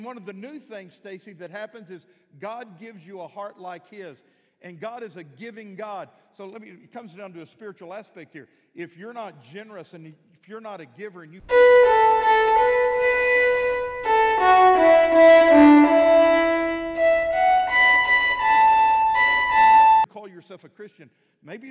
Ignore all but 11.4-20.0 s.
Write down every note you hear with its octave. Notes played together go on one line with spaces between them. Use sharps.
B4
A4
A4
B4
B4
A4
F#4
E4
E4
D4
E4
E5
F#5
B5
B5
A5
B5
A5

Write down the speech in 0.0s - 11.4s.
one of the new things, Stacy, that happens is God gives you a heart like His. And God is a giving God. So let me, it comes down to a spiritual aspect here. If you're not generous and if you're not a giver and you